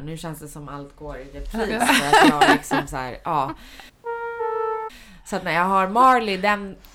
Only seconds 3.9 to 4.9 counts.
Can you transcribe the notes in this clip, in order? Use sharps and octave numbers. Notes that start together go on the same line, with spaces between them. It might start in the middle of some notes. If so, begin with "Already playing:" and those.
A#4
A4